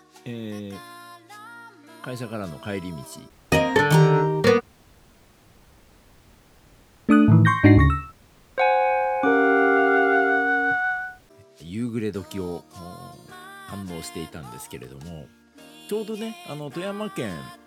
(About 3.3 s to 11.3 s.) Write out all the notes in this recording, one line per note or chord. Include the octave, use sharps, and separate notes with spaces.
A#3 C4 A#4 D#5
D3 A4
D#3 G4 A#5
A#3 B3
A3 D4 D#6 F#6
A2 D#3 E3
C6 C#6 G6 A#6
G#2 D4 D#4 F#4 A#6 C7
D2 C#3 C#6 A#6
E6
C5 F#5 G#5
C#4 G4 A#4 F5 F#5 D6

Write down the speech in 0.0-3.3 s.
えー会社からの帰り道